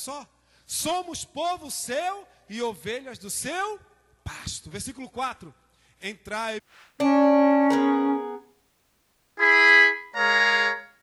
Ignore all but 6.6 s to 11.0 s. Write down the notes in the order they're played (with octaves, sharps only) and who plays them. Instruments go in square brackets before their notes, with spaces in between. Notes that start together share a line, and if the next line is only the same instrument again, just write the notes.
[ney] C#4 [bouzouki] D4
[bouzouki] B3 G#4 A#4
[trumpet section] E4 G#4 B5
G#3 G#4 A#4 C#5 F5 A#5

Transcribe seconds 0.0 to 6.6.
só, somos povo seu e ovelhas do seu pasto. Versículo 4 entrai